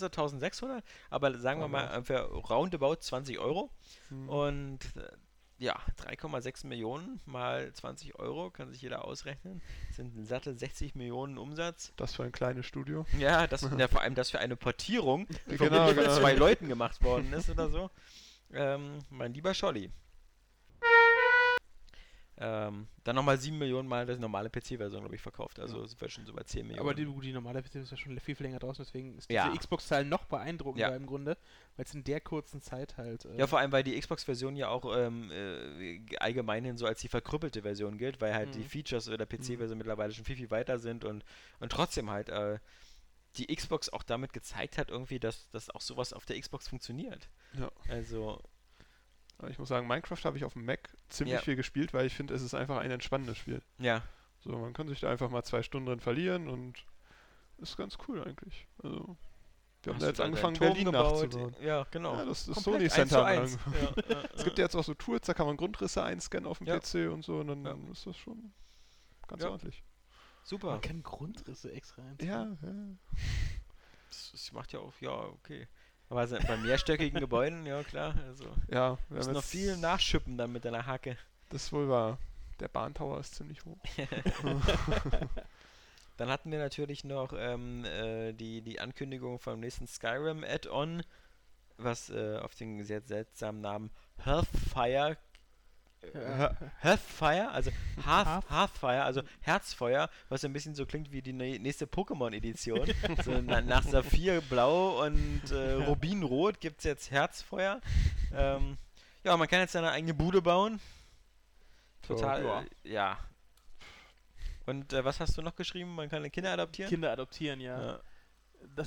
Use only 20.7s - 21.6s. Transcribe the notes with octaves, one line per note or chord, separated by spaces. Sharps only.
A#4
B4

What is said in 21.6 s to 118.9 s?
Ähm, dann nochmal 7 Millionen Mal die normale PC-Version, glaube ich, verkauft. Also sind wir schon so bei 10 Millionen. Aber die, die normale PC ist ja schon viel, viel länger draußen, deswegen ist Ja. diese Xbox-Zahl noch beeindruckender Ja. im Grunde, weil es in der kurzen Zeit halt. Äh, Ja, vor allem, weil die Xbox-Version ja auch ähm, äh, allgemeinhin so als die verkrüppelte Version gilt, weil halt die Mhm. Features der PC-Version mittlerweile schon viel, viel weiter sind und, und trotzdem halt äh, die Xbox auch damit gezeigt hat, irgendwie, dass, dass auch sowas auf der Xbox funktioniert. Ja. Also, Ich muss sagen, Minecraft habe ich auf dem Mac ziemlich Ja. viel gespielt, weil ich finde, es ist einfach ein entspannendes Spiel. ja. So, man kann sich da einfach mal zwei Stunden drin verlieren und ist ganz cool eigentlich. Also, wir haben da jetzt angefangen, Berlin gebaut? nachzubauen. Ja, genau. Ja, das, das Komplett Sony Center. zu haben wir eins. angefangen. Ja, ja, Es gibt ja jetzt auch so Tools, da kann man Grundrisse einscannen auf dem Ja. PC und so und dann Ja. ist das schon ganz Ja. ordentlich. Super. Man kann Grundrisse extra rein. Ja, ja. Das, das macht ja auch, ja, okay. Aber also bei mehrstöckigen Gebäuden, ja klar, also Ja, wir müssen haben noch viel nachschippen dann mit deiner Hacke. das ist wohl wahr. Der Bahntower ist ziemlich hoch. Dann hatten wir natürlich noch ähm, äh, die, die Ankündigung vom nächsten Skyrim Add-on, was äh, auf den sehr seltsamen Namen Hearthfire. Hearthfire, also Hearth, Hearth- Hearthfire, also Herzfeuer, was so ein bisschen so klingt wie die nä- nächste Pokémon-Edition. so na, nach Saphir Blau und äh, Rubinrot gibt es jetzt Herzfeuer. Ähm, ja, man kann jetzt seine eigene Bude bauen. Total, ja. äh, ja. Und äh, was hast du noch geschrieben? Man kann Kinder adoptieren? Kinder adoptieren, ja. Ja. Das